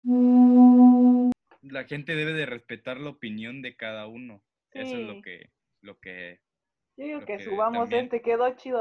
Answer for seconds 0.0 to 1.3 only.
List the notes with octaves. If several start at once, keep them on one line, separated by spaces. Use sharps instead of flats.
B3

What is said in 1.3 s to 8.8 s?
la gente debe de respetar la opinión de cada uno. Eso es lo que, lo que, Yo digo que que subamos también- este, quedó chido.